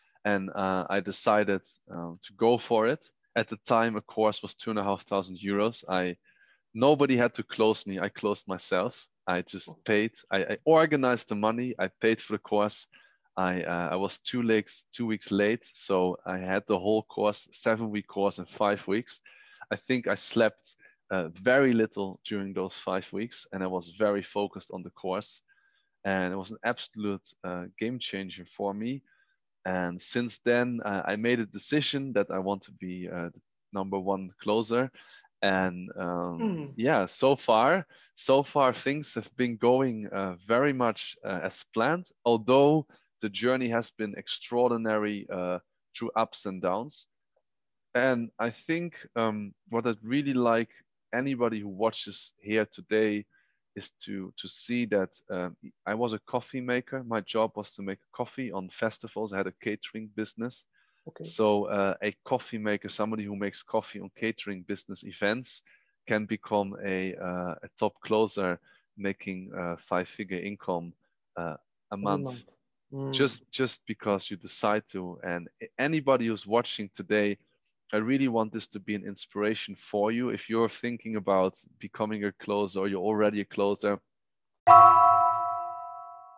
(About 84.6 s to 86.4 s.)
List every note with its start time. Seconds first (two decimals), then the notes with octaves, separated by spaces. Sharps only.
84.67 F5 F#5 B5 C#6 E6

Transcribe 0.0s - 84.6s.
and uh, I decided uh, to go for it. At the time, a course was two and a half thousand euros. I, nobody had to close me. I closed myself. I just paid. I, I organized the money. I paid for the course. I, uh, I was two weeks, two weeks late. So I had the whole course, seven week course in five weeks. I think I slept uh, very little during those five weeks, and I was very focused on the course. And it was an absolute uh, game changer for me. And since then, uh, I made a decision that I want to be uh, the number one closer. And um, mm. yeah, so far, so far things have been going uh, very much as planned. Although the journey has been extraordinary through ups and downs. And I think um, what I'd really like anybody who watches here today is to to see that um, I was a coffee maker. My job was to make coffee on festivals. I had a catering business. Okay. So uh, a coffee maker, somebody who makes coffee on catering business events, can become a uh, a top closer, making uh, five figure income uh, a month. month. Mm. Just just because you decide to. And anybody who's watching today I really want this to be an inspiration for you. If you're thinking about becoming a closer or you're already a closer,